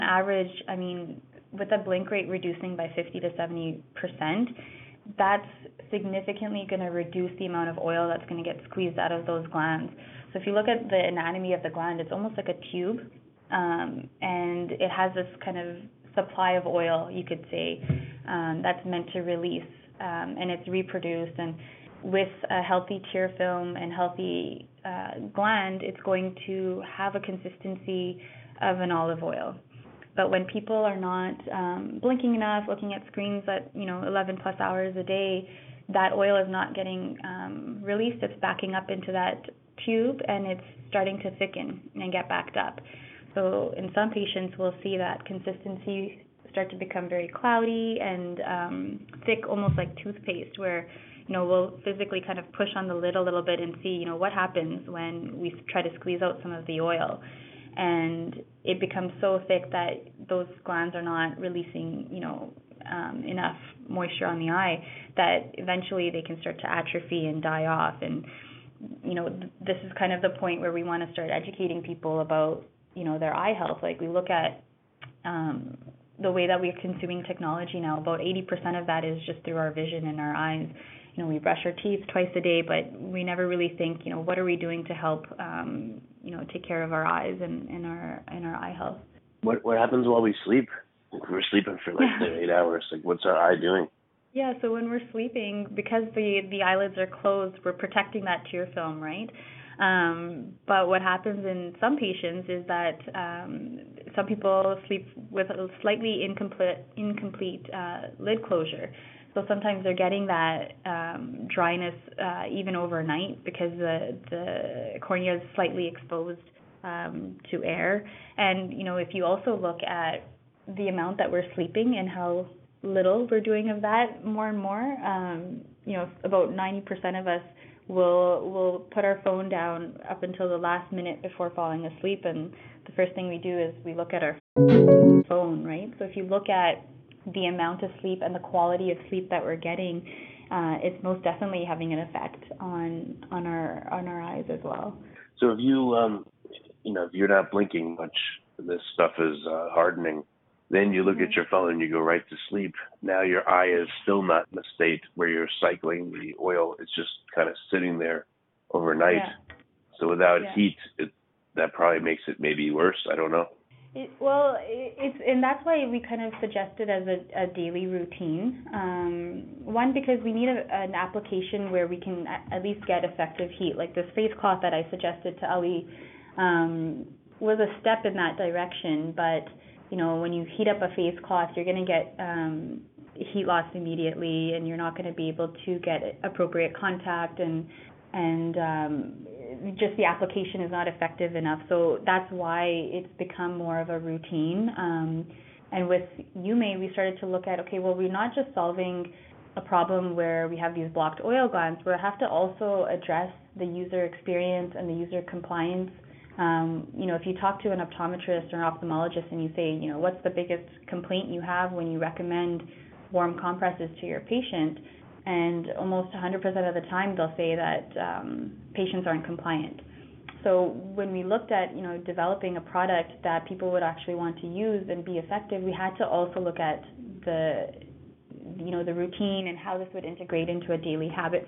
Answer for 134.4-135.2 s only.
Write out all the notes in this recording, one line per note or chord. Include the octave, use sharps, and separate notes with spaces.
C#3 B4
F#3 C#4 A4
C#3 C#5
F#3 C#4